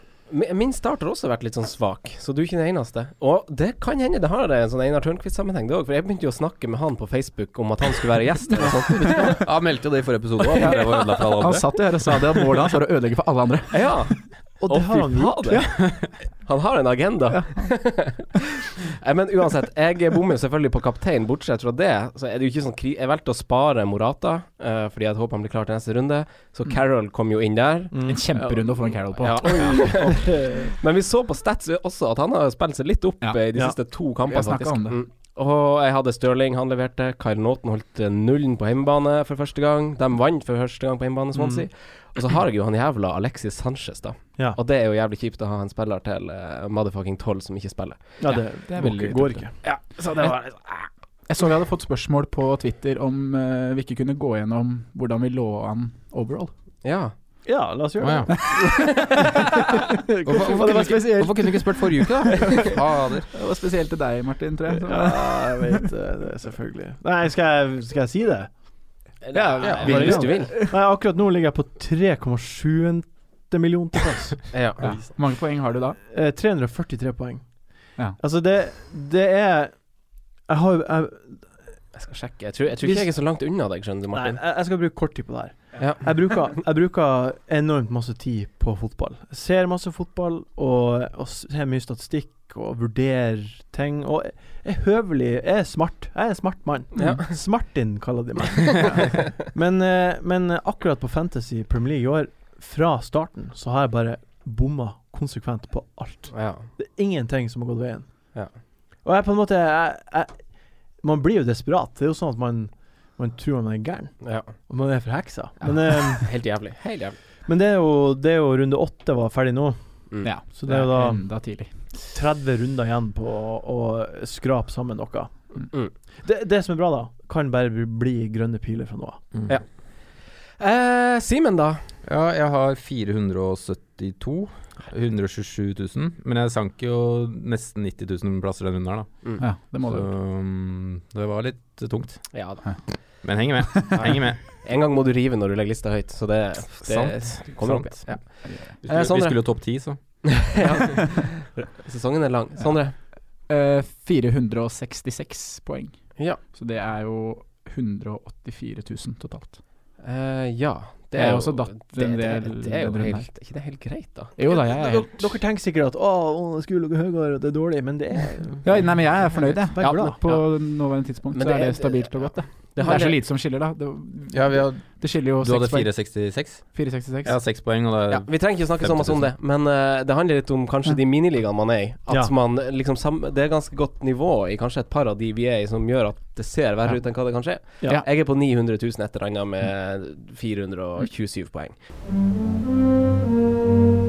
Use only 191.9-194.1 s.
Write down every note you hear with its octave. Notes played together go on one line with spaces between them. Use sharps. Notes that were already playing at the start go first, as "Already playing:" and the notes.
G2 G3
F#2 A3
G2 C4
G2
G2 A#3
G2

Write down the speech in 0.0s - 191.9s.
bra. Min start har også vært litt sånn svak, så du er ikke den eneste. Og det kan hende det har en sånn Einar Tørnquist-sammenheng, det òg. For jeg begynte jo å snakke med han på Facebook om at han skulle være gjest. Eller sånt. Han meldte jo det i forrige episode òg. Var for Han satt jo her og sa det at målet hans var å ødelegge for alle andre. Ja. Og det har han gjort. Ja. Han har en agenda. Ja. Men uansett, jeg bommer jo selvfølgelig på kaptein. Bortsett fra det, så er det jo ikke sånn kri Jeg valgte å spare Morata, uh, fordi jeg hadde håpet han blir klar til neste runde. Så Mm. Carol kom jo inn der. Mm. En kjemperunde å få en Carol på. Ja. Men vi så på stats også at han har spilt seg litt opp Ja. eh, i de Ja. siste to kampene, faktisk. om det. Mm. Og jeg hadde Stirling, han leverte. Kyle Naughton holdt eh, nullen på hjemmebane for første gang. De vant for første gang på hjemmebane, Swansea. Og så har jeg jo han jævla Alexis Sanchez, da. Ja. Og det er jo jævlig kjipt å ha en spiller til uh, motherfucking 12 som ikke spiller. Ja, det, det går, ikke, går ikke. Ja, så det var Jeg så vi hadde fått spørsmål på Twitter om uh, vi ikke kunne gå gjennom hvordan vi lå an overall. Ja. Ja, la oss gjøre det. Hvorfor, Hvorfor, hvorfor, kunne du ikke, hvorfor kunne du ikke spurt forrige uke, da? Fader. det var spesielt til deg, Martin, tror jeg. Så. Ja, jeg vet det, det selvfølgelig Nei, skal jeg, skal jeg si det? Ja, ja, vil, hvis du vil. Nei, akkurat nå ligger jeg på 3,7 millioner plass. Ja. Ja. Hvor mange poeng har du da? Eh, 343 poeng. Ja. Altså, det, det er Jeg har jo jeg, Jeg skal sjekke. Jeg tror, jeg tror ikke jeg er så langt unna deg, skjønner du, Nei, jeg jeg skal bruke kort tid på det her. Ja. Jeg bruker, jeg bruker enormt masse tid på fotball. Jeg ser masse fotball og, og ser mye statistikk og vurderer ting. Og er høvelig Jeg er smart. Jeg er en smart mann. Ja. Smartin kaller de meg. men, eh, men akkurat på Fantasy Premier League i år, fra starten, så har jeg bare bomma konsekvent på alt. Ja. Det er ingenting som har gått veien. Ja. Og jeg på en måte jeg, jeg, Man blir jo desperat. Det er jo sånn at man, man tror man er gæren. ja. Og man er forheksa. Men, um, Helt jævlig. Helt jævlig. men det er jo, det er jo runde åtte var ferdig nå. Mm. Ja, Så det er jo da enda tidlig. 30 runder igjen på å, å skrape sammen noe. Mm. Det, det som er bra, da, kan bare bli- bli grønne piler fra nå av. Mm. Ja. Eh, Simen, da? Ja, jeg har 472. 127 000. Men jeg sank jo nesten 90 000 plasser den runden her, da. Mm. Ja, det må Så du. um, det var litt tungt. Ja da. Men henger med. Henger med. En gang må du rive når du legger lista høyt, så det, det Sant. kommer opp. Ja. Vi Eh, skulle, jo topp ti, så. Sesongen er lang. Sondre? Eh, 466 poeng. Ja. Så det er jo 184 000 totalt. Eh, ja. Det er, jo- også datt det, en det, del det er jo helt ikke det helt greit, da? Jo da, jeg er helt Dere tenker sikkert at å, å skulle ligget høyere, det er dårlig, men det er ja, Nei, men jeg er fornøyd, jeg. Ja, på ja. nåværende tidspunkt Men så det er er- det stabilt og godt, det. Det Det er så lite som skiller, da. Det, Ja, vi har, det skiller jo du hadde 466. 466. Jeg har seks poeng, Ja, vi trenger ikke snakke så mye om det, men uh, det handler litt om kanskje Ja. de miniligaene man er i. At Ja. man liksom sam Det er ganske godt nivå i kanskje et par av de vi er i, som gjør at det ser verre Ja. ut enn hva det kan skje. Ja. Jeg er på 900 000 et eller annet med 427 poeng.